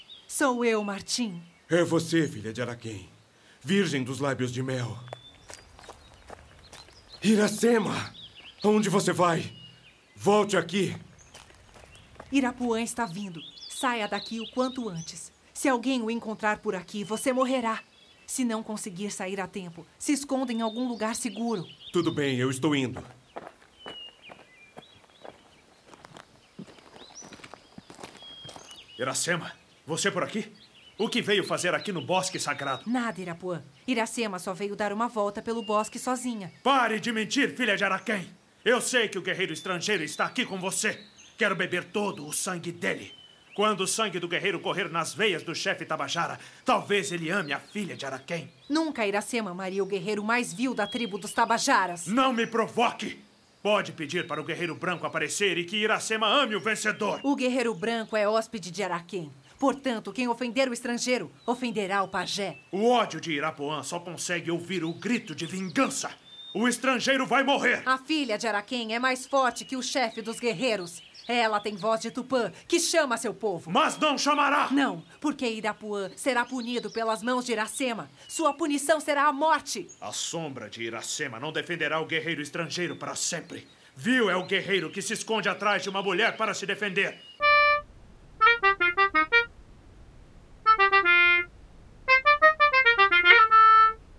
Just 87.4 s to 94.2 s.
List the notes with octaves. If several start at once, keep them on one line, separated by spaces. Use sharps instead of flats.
D5
A4
A#4
G4
F4
G4
D#4
A#4
A4
G4
G4
F4
C5
D5
D#5
D5
C5
A#4
G4
F4
F4
A#4
A4
A4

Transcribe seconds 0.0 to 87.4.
sou eu, Martim. É você, filha de Araquém, virgem dos lábios de mel. Iracema! Aonde você vai? Volte aqui! Irapuã está vindo. Saia daqui o quanto antes. Se alguém o encontrar por aqui, você morrerá. Se não conseguir sair a tempo, se esconda em algum lugar seguro. Tudo bem, eu estou indo. Iracema, você por aqui? O que veio fazer aqui no bosque sagrado? Nada, Irapuã. Iracema só veio dar uma volta pelo bosque sozinha. Pare de mentir, filha de Araquém! Eu sei que o guerreiro estrangeiro está aqui com você. Quero beber todo o sangue dele. Quando o sangue do guerreiro correr nas veias do chefe Tabajara, talvez ele ame a filha de Araquém. Nunca Iracema amaria o guerreiro mais vil da tribo dos Tabajaras. Não me provoque! Pode pedir para o guerreiro branco aparecer e que Iracema ame o vencedor. O guerreiro branco é hóspede de Araquém. Portanto, quem ofender o estrangeiro, ofenderá o pajé. O ódio de Irapuã só consegue ouvir o grito de vingança. O estrangeiro vai morrer. A filha de Araquém é mais forte que o chefe dos guerreiros. Ela tem voz de Tupã, que chama seu povo. Mas não chamará! Não, porque Irapuã será punido pelas mãos de Iracema. Sua punição será a morte. A sombra de Iracema não defenderá o guerreiro estrangeiro para sempre. Viu é o guerreiro que se esconde atrás de uma mulher para se defender.